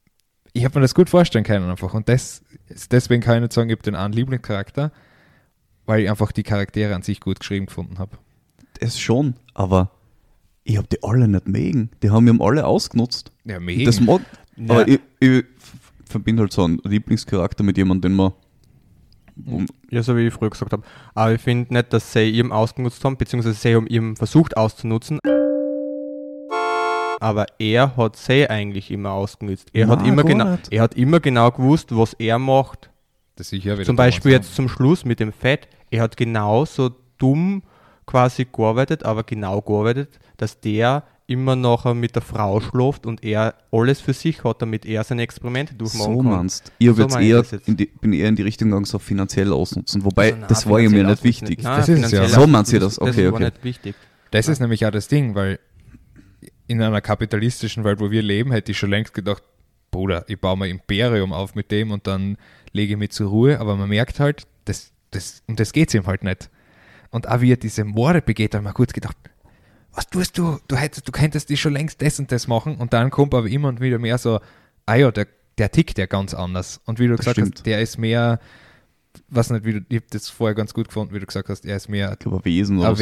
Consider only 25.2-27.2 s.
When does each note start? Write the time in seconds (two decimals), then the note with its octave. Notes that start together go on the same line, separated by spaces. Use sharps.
25.25 D4 C5 D5
26.51 F4 A4 C#6